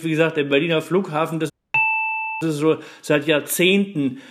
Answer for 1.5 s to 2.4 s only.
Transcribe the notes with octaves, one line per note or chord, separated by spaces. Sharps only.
A5 E7